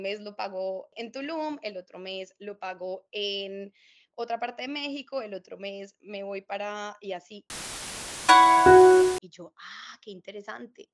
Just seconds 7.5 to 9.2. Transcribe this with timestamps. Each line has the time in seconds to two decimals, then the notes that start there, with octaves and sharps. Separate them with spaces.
8.29 E4 C#5 F#5
8.66 F#4